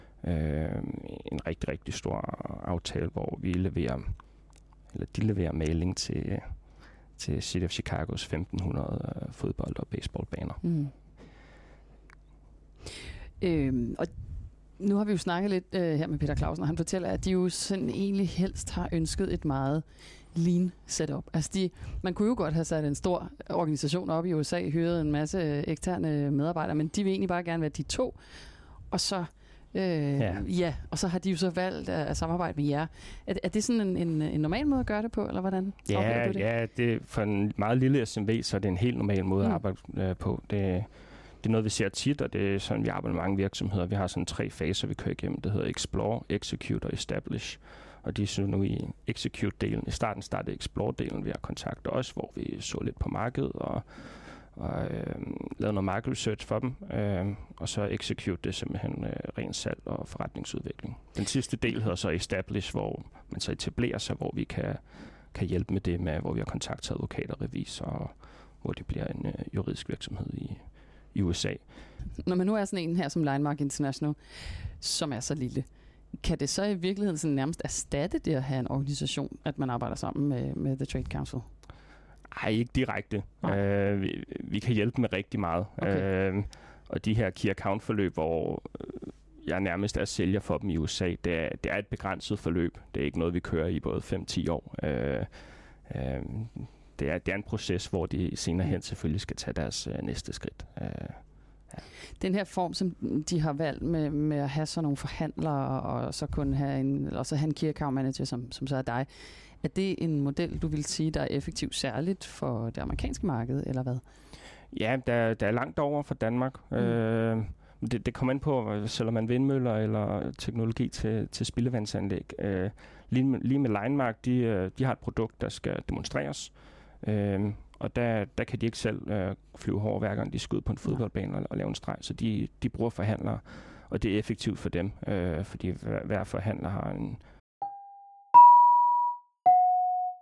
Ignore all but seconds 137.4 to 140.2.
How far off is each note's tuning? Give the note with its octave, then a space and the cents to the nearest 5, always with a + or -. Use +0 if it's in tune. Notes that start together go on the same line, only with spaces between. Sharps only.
G5 +35
B5 -35
F#5 -25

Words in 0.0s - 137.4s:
Øh, en rigtig, rigtig stor aftale, hvor vi leverer, eller de leverer mailing til, til City of Chicagos 1500 øh, fodbold- og baseballbaner. Mm. Øhm, og nu har vi jo snakket lidt øh, her med Peter Clausen, og han fortæller, at de jo sådan egentlig helst har ønsket et meget lean setup. Altså de, man kunne jo godt have sat en stor organisation op i USA, hyret en masse øh, eksterne medarbejdere, men de vil egentlig bare gerne være de to, og så Øh, ja. ja, og så har de jo så valgt at, at samarbejde med jer. Er, er det sådan en, en, en normal måde at gøre det på, eller hvordan ja, du det? Ja, det, for en meget lille SMV, så er det en helt normal måde mm. at arbejde øh, på. Det, det er noget, vi ser tit, og det er sådan, vi arbejder med mange virksomheder. Vi har sådan tre faser, vi kører igennem. Det hedder Explore, Execute og Establish. Og de så nu i Execute-delen. I starten startede Explore-delen ved at kontakte os, hvor vi så lidt på markedet og, og øh, lavede noget market research for dem. Øh, og så Execute det simpelthen øh, ren salg og forretningsudvikling. Den sidste del hedder så Establish, hvor man så etablerer sig, hvor vi kan, kan hjælpe med det med, hvor vi har kontaktet advokater, revisorer, hvor det bliver en øh, juridisk virksomhed i, i USA. Når man nu er sådan en her som Linemark International, som er så lille, kan det så i virkeligheden sådan nærmest erstatte det at have en organisation, at man arbejder sammen med, med The Trade Council? Nej, ikke direkte. Uh, vi, vi kan hjælpe med rigtig meget. Okay. Uh, og de her key account forløb, hvor øh, jeg nærmest er sælger for dem i USA, det er, det er et begrænset forløb. Det er ikke noget, vi kører i både 5-10 år. Uh, uh, det er, det er en proces, hvor de senere hen selvfølgelig skal tage deres uh, næste skridt. Ja. Den her form, som de har valgt med, med at have sådan nogle forhandlere, og så kun have en, og så have en key account manager, som, som så er dig, er det en model, du vil sige, der er effektiv særligt for det amerikanske marked, eller hvad? Ja, der, der er langt over for Danmark. Mm. Øh, det, det kommer ind på, sælger man vindmøller eller teknologi til, til spildevandsanlæg. Øh, lige, med, lige med Linemark, de, øh, de har et produkt, der skal demonstreres. Øh, og der, der kan de ikke selv øh, flyve hårdt hver gang de skal ud på en fodboldbane og, og lave en streg. Så de, de bruger forhandlere, og det er effektivt for dem, øh, fordi hver, hver forhandler har en